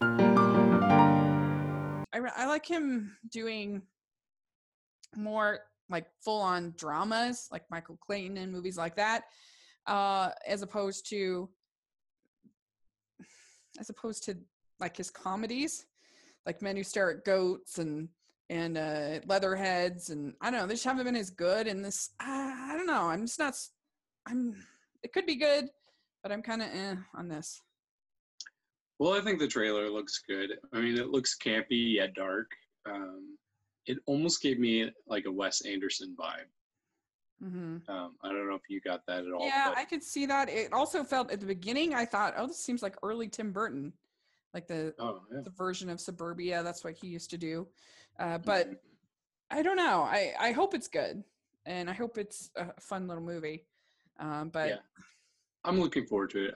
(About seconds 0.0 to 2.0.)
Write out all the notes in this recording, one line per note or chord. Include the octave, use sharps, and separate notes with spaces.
A#2 F6
G3 A#3
A#2 D6
G3 A#3
G2
F5
D3 A#3 G5
A#5